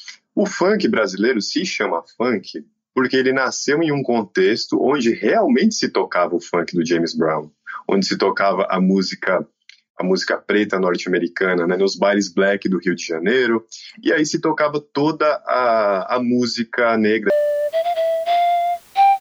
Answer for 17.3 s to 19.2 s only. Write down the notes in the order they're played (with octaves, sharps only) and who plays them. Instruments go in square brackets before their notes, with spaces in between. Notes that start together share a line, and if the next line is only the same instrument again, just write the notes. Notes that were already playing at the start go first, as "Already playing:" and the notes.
Already playing: [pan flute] D5
E5
F5
E5
F5
G5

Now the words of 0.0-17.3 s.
O funk brasileiro se chama funk porque ele nasceu em um contexto onde realmente se tocava o funk do James Brown onde se tocava a música a música preta norte-americana, né, nos bailes black do Rio de Janeiro, e aí se tocava toda a, a música negra.